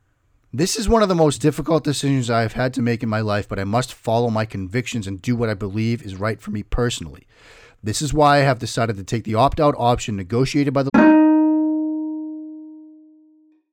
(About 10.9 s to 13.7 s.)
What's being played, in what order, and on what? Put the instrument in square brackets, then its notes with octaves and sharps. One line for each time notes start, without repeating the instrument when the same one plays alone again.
[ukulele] C#4 D#4